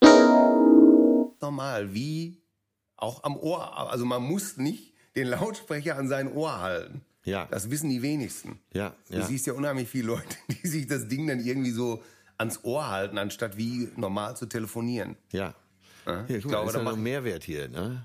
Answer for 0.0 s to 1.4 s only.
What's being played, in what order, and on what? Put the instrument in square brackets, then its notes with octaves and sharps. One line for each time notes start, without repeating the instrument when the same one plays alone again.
[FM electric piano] B3 C#4 D#4 E4 G#4 A#4